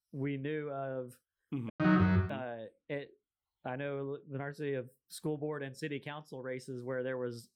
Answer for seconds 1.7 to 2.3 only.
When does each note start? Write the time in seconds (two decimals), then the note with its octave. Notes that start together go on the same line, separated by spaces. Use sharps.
1.80 D#3 F#3
2.00 F#2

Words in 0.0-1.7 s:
We knew of Mhm.